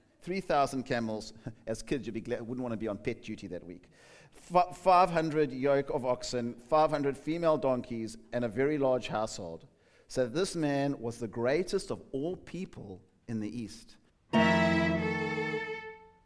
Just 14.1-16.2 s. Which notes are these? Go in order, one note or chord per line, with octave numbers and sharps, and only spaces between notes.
F2 D#3 A3 E4 E5 A#5
A4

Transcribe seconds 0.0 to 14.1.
3,000 camels. As kids, you'd be glad, wouldn't want to be on pet duty that week. 500 yoke of oxen, 500 female donkeys, and a very large household. So this man was the greatest of all people in the East.